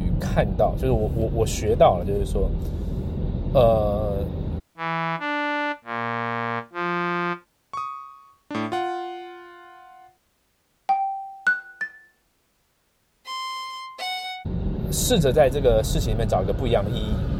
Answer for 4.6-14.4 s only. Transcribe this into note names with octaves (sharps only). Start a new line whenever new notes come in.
E3
D4
A#2
F3
C#6 D#6
A2 D4
F4 F#5
G5
F#6
A6
C6
F#5